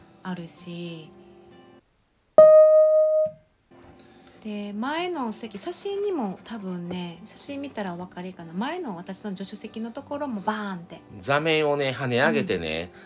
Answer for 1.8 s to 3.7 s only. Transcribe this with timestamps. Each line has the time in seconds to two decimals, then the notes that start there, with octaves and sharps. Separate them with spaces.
2.38 D#5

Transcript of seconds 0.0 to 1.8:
あるし